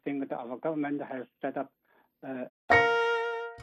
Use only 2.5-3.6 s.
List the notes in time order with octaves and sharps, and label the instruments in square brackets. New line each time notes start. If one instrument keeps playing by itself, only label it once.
[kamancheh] A#4 [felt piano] F5 A#6 C#7